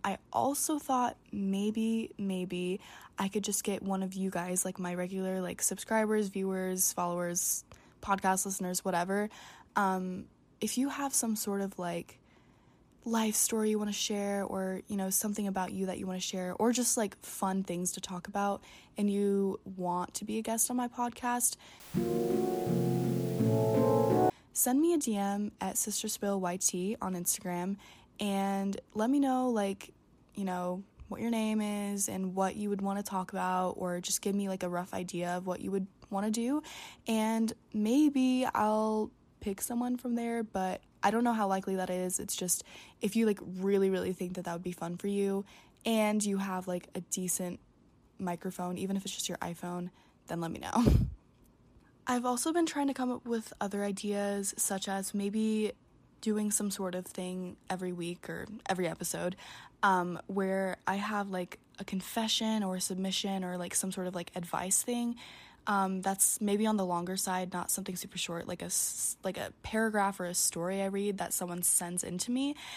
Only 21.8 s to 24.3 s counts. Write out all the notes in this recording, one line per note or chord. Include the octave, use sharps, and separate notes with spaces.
D#3 F#3 A#3 F4
A3 C#4 F#4
C3 F3 A#3
F#3 A3 C4
A#2 A3 C#4
A#3 C#4 A4 C5
A3 D#4 F#4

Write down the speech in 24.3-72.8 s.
send me a dm at sisterspillyt on instagram and let me know like you know what your name is and what you would want to talk about or just give me like a rough idea of what you would want to do and maybe i'll pick someone from there, but I don't know how likely that is. It's just if you like really, really think that that would be fun for you and you have like a decent microphone, even if it's just your iPhone, then let me know. I've also been trying to come up with other ideas, such as maybe doing some sort of thing every week or every episode um, where I have like a confession or a submission or like some sort of like advice thing um, that's maybe on the longer side, not something super short, like a like a paragraph or a story I read that someone sends into me,